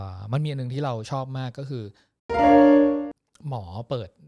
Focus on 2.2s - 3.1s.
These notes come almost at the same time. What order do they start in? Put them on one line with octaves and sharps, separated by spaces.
A#4 F5 D4 C#5